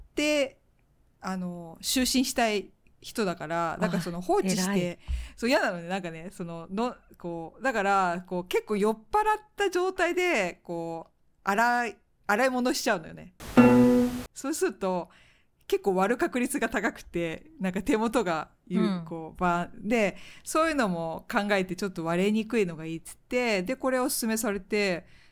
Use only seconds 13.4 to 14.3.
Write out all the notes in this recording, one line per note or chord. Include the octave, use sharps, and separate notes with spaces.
B2 B3